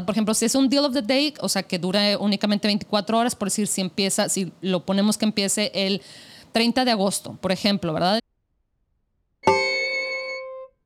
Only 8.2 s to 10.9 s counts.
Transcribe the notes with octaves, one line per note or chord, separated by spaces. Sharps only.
G4 C5 A5 C#7